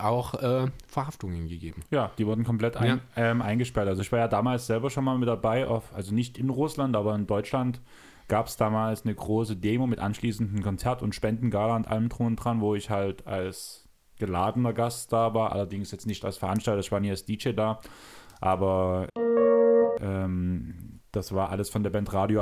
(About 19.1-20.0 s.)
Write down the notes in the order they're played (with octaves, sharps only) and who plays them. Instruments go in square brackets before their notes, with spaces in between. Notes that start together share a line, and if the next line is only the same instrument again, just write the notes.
[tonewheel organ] A#3
[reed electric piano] C#5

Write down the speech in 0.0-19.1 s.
auch äh, Verhaftungen gegeben. Ja, die wurden komplett ein, ja. ähm, eingesperrt. Also ich war ja damals selber schon mal mit dabei, auf, also nicht in Russland, aber in Deutschland gab es damals eine große Demo mit anschließendem Konzert und Spendengala und allem drum und dran, wo ich halt als geladener Gast da war, allerdings jetzt nicht als Veranstalter, ich war nie als DJ da, aber